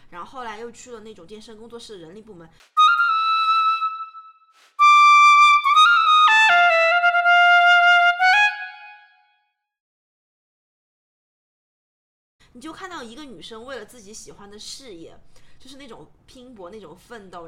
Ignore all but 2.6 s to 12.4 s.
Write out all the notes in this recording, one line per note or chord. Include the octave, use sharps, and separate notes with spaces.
D#6
F6
F6
E6
D6
C#6
D6
D#6
F6
E6
D#6
A5
F5
E5
F5
F5
F5
F5
F#5
G#5